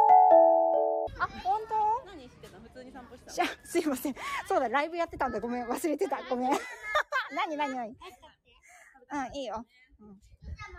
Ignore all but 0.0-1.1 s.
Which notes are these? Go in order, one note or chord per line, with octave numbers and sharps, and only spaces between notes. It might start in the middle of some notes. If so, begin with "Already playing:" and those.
Already playing: A4 D5 G#5 A5
F#5
E4 E5
A4 D5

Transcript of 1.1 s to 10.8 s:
あ、本当？何してたの？普通に散歩したじゃあ、すいません。そうだ、ライブやってたんだ。ごめん、忘れてた。ごめん。何何何？うん、いいよ。うん、